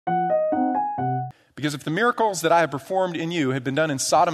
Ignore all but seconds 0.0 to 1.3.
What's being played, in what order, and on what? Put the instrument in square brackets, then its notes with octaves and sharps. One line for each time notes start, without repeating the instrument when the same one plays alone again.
[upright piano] F3 F#5
D#5
C4 D#4 F#5
G#5
C3 F#5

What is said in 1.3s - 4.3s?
Because if the miracles that I have performed in you had been done in Sodom